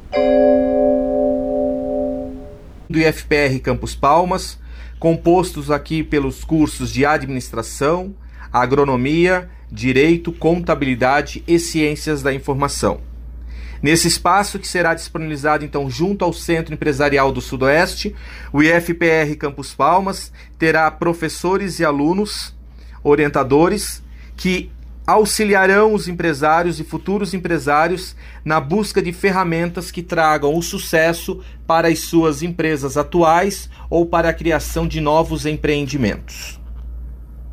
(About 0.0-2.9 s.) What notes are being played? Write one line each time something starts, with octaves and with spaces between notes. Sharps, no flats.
C4 G#4 C5 D5 F#5